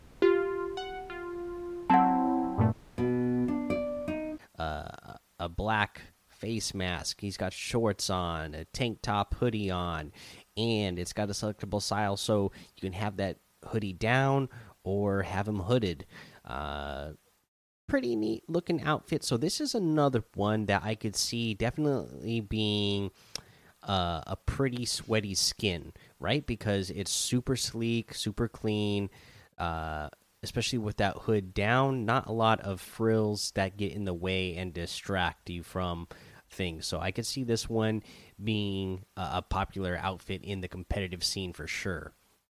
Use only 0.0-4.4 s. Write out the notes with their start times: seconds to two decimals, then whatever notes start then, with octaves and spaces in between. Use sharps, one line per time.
0.22 F4 G4
0.77 F#5
1.10 F4
1.90 F#3 C4 E4 F#5 A5
2.58 G2 A#2 A3
2.98 B2
3.48 D4
3.70 D5
4.08 D#4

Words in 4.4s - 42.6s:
uh, a black face mask. He's got shorts on, a tank top hoodie on, and it's got a selectable style so you can have that hoodie down or have him hooded. Uh, pretty neat looking outfit. So this is another one that I could see definitely being uh, a pretty sweaty skin, right? Because it's super sleek, super clean, uh, especially with that hood down. Not a lot of frills that get in the way and distract you from things. So I could see this one being a, a popular outfit in the competitive scene for sure.